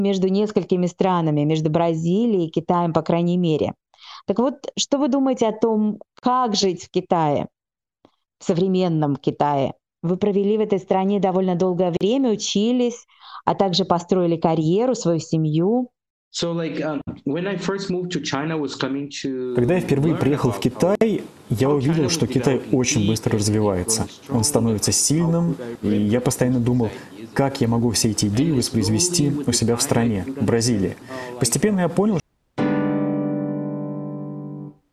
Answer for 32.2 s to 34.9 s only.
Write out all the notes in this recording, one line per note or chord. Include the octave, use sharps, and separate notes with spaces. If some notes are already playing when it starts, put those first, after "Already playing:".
D3 G3 G#3 B3 D4 D#4